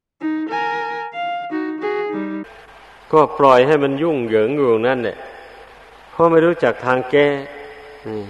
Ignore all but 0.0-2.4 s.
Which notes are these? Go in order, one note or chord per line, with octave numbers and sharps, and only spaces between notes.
D#4
A#4 G#5
F5
D#4 F#4
F#4 G#4
G3 D#4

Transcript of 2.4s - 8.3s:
ก็ปล่อยให้มันยุ่งเหยิงอยู่นั่นแหละเพราะไม่รู้จักทางแก้